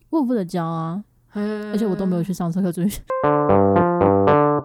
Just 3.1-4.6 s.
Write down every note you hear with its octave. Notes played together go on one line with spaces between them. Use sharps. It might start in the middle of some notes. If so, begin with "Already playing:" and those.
Already playing: C5
D3
G2
F3
G2
D3